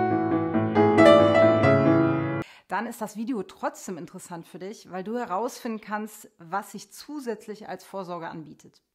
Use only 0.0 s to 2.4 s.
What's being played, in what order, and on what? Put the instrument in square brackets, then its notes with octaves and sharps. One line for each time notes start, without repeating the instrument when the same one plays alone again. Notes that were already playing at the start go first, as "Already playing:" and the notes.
Already playing: [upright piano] A2 F#4
E3
E3
A2
A2 G#4
E3 E5
D5
E3
E5
A2
C#3 E5
E3